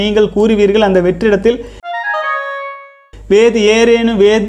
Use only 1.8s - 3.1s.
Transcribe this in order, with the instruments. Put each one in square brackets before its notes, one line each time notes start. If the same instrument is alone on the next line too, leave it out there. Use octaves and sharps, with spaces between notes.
[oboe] F5
A#5
G#5
D#5
C#5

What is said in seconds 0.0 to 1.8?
நீங்கள் கூறுவீர்கள் அந்த வெற்றிடத்தில்